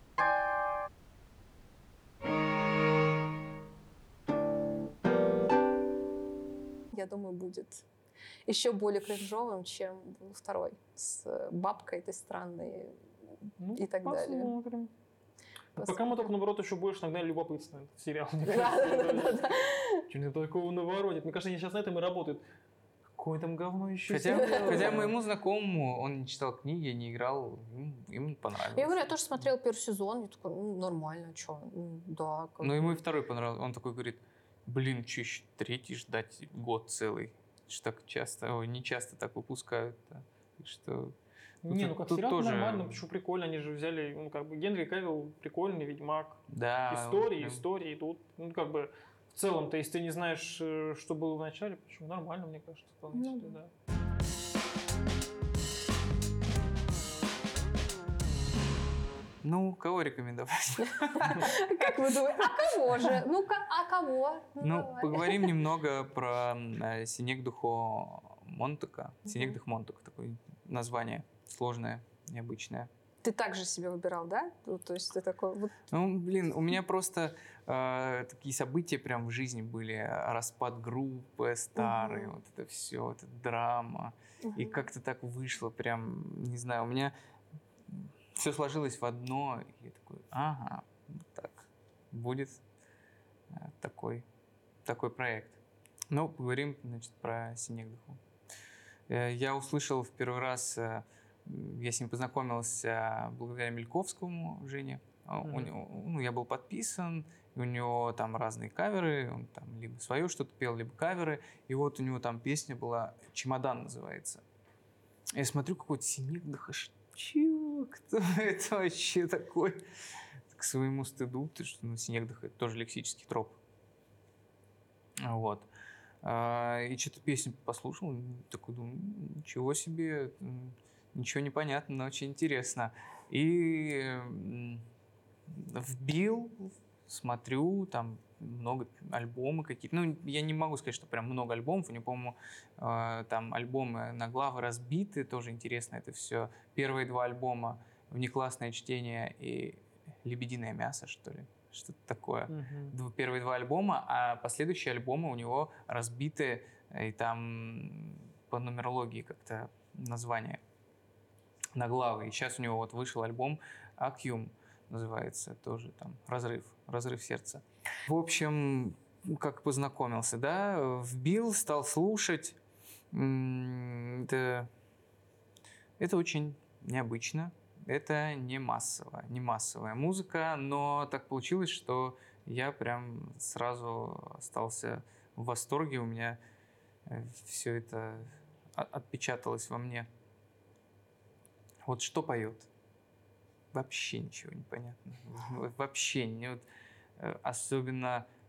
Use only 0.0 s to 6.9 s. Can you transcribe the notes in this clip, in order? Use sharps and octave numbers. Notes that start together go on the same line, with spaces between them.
D5 G5 G#5 C6
D#3 G#3 A#4 C#5
D2 A2 D4
A#2 F3 G3 A#3 B3
C4 D4 G4 B4 A5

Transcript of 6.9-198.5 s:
я думаю, будет еще более кринжовым, чем был второй с бабкой этой странной. Ну, и так далее. посмотрим. Пока Посмотрим. мы только, наоборот, еще больше нагнали любопытство на этот сериал. Что-нибудь такого наворотит. Мне кажется, они сейчас на этом и работают. Какое там говно еще Хотя, хотя моему знакомому, он не читал книги, не играл, ему, понравилось. Я говорю, я тоже смотрела первый сезон, я такой, ну, нормально, что, да. как Но бы. ему и второй понравился. Он такой говорит, блин, что еще третий ждать год целый? Что так часто, ой, не часто так выпускают. да. Так что Не, ну Тут- как тут сериал тоже- нормально, почему прикольно, они же взяли, ну как бы Генри Кавилл прикольный Ведьмак, да. истории, прям- истории, и тут, ну как бы в целом-то, если ты не знаешь, э, что было в начале, почему нормально, мне кажется, вполне Ну себе, да. Ну, кого рекомендовать? Как вы думаете, а кого же? Ну-ка, а кого? Ну, давай. поговорим немного про э, Синегдухо Монтака. Мгм. Синегдух Монтак, такое название сложное, необычное. Ты также себе выбирал, да? Ну, то есть ты такой, вот, Ну, блин, у меня просто э, такие события прям в жизни были. Распад группы старые, Мгм. вот это все, вот эта драма. И мгм. как-то так вышло, прям, не знаю, у меня все сложилось в одно, и я такой, ага, вот так, будет э, такой, такой проект. Ну, поговорим, значит, про Синегдуху. Э, Я услышал в первый раз, э, я с ним познакомился благодаря Мельковскому Жене. А у него- ну, я был подписан, и у него там разные каверы, он там либо свое что-то пел, либо каверы. И вот у него там песня была «Чемодан» называется. Я смотрю, какой-то Синегдуха, чего? Кто это вообще такой? К своему стыду, ты что, ну, Синегдуха это тоже лексический троп. Вот. А, И что-то песню послушал, такой думаю, «М, ничего себе, ничего не понятно, но очень интересно. И вбил, смотрю, там много альбомы какие-то. Ну, я не могу сказать, что прям много альбомов. У него, по-моему, э, там альбомы на главы разбиты, тоже интересно это все. Первые два альбома «Внеклассное чтение» и «Лебединое мясо», что ли. Что-то такое дв- первые два альбома, а последующие альбомы у него разбиты, и там по нумерологии как-то название на главы. И сейчас у него вот вышел альбом «Акюм», называется тоже там «Разрыв», «Разрыв сердца». В общем, как познакомился, да, вбил, стал слушать. Это, это очень необычно. Это не массовая, не массовая музыка, но так получилось, что я прям сразу остался в восторге. У меня все это отпечаталось во мне. Вот что поет? Вообще ничего не понятно. Вообще не вот, э, особенно